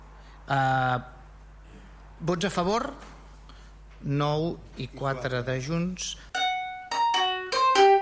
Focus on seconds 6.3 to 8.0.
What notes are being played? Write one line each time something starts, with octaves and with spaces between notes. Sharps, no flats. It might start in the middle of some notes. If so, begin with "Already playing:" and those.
F#5
A#5
F#4
C5
G4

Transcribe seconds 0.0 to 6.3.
Uh, Vots a favor? 9 i 4 de Junts.